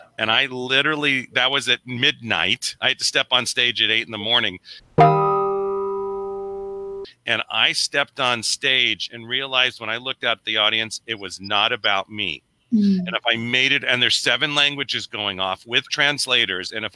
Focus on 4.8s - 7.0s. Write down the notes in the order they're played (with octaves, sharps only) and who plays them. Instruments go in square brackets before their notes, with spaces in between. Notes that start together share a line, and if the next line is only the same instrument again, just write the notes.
[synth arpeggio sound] D#3 F5 [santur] G3 D#6 E6